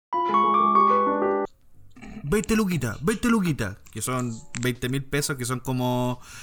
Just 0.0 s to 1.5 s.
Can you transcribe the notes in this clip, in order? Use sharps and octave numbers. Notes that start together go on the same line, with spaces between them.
F4 B5
G#3
C#6
G#3
D6
G#3
G4 C#6
B4
D4
G4